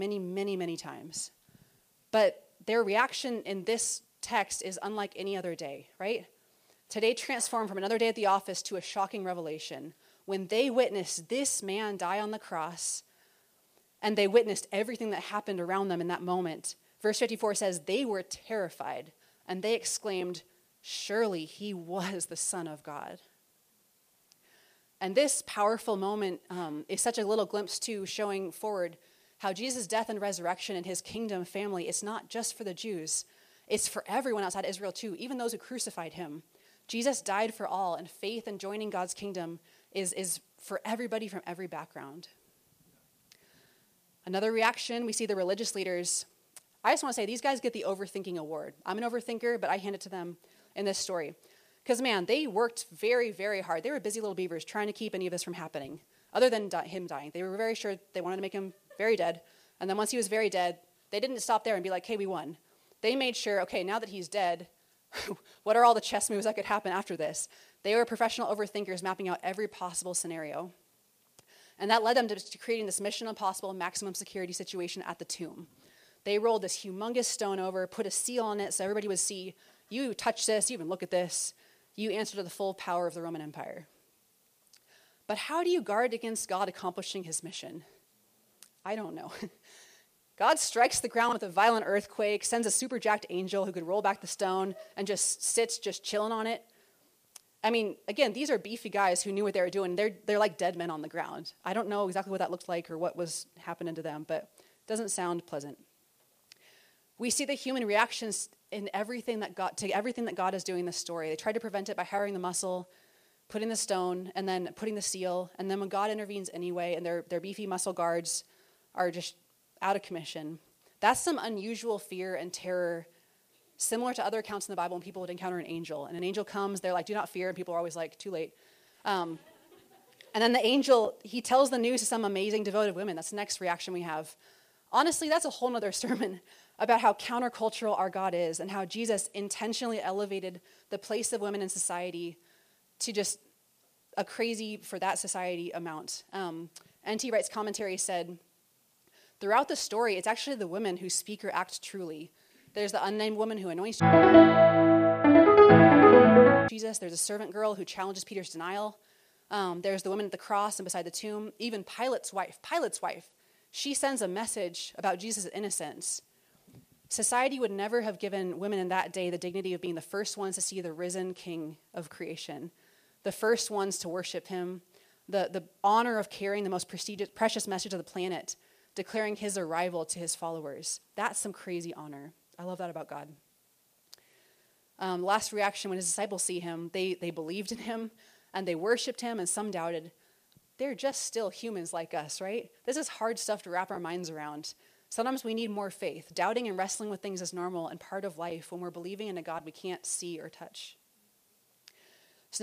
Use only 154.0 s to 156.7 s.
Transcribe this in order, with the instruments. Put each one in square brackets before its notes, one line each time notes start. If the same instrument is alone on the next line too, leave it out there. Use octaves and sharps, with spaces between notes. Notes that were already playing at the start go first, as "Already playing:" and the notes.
Already playing: [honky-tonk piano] A2 E3
E4
F#4
E4
D4
E4
G#4
G#4
A2 E3
E4
D4
G#4
B3
A3
B3
C#4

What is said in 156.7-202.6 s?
Jesus, there's a servant girl who challenges Peter's denial, um, there's the woman at the cross and beside the tomb, even Pilate's wife. Pilate's wife, she sends a message about Jesus' innocence Society would never have given women in that day the dignity of being the first ones to see the risen king of creation, the first ones to worship him, the, the honor of carrying the most prestigious, precious message of the planet, declaring his arrival to his followers. That's some crazy honor. I love that about God. Um, last reaction when his disciples see him, they, they believed in him and they worshiped him, and some doubted. They're just still humans like us, right? This is hard stuff to wrap our minds around. Sometimes we need more faith. Doubting and wrestling with things is normal and part of life when we're believing in a God we can't see or touch. So